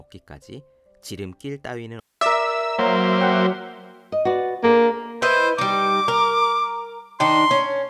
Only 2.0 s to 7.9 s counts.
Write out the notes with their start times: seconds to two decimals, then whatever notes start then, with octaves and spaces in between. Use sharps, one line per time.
2.21 A#4 D5 E5 E6
2.79 F#3 A#3 C5
3.21 F#5 G5
4.12 D#5
4.25 F#4 B4 D5
4.63 A#3 D4 G#4 A4
5.22 E4 B4 C5 D#5
5.58 G3 D#4 D6
6.08 A#4
7.20 D#3 D4 D#4 C6
7.51 C#4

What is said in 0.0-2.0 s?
얻기까지 지름길 따위는